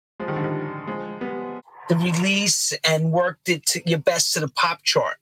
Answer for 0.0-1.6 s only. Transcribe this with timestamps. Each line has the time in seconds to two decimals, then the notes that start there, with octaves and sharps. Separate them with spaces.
0.20 F3 G#3
0.27 D#3 G3
0.36 D3 F3
0.44 D#3 G3
0.87 F3 G#3
1.21 G3 B3